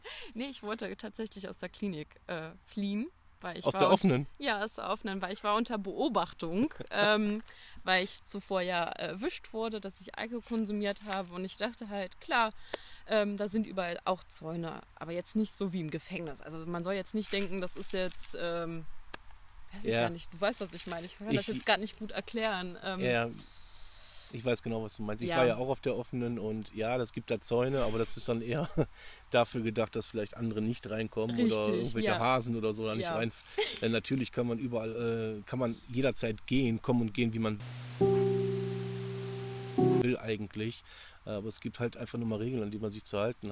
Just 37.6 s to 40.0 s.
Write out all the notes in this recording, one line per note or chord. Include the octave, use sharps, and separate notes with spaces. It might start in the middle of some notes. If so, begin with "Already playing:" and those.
Already playing: B2
B2 F#3 G4
C3 E3 G3 F#4